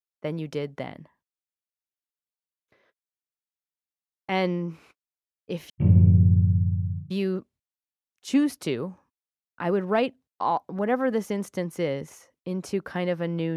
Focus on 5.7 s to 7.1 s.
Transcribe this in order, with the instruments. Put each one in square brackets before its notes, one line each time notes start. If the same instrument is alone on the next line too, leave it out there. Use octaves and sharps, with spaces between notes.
[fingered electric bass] F#2 A2 D3 F3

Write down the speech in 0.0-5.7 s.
than you did then. And if